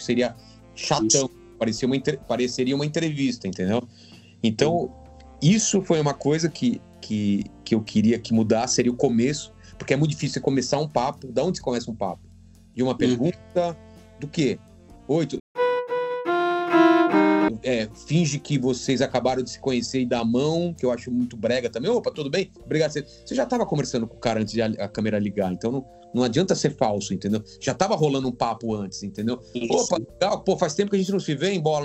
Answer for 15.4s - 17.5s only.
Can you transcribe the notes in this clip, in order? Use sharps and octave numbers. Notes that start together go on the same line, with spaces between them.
B4
B4
F4
E4 F4
G3 D#4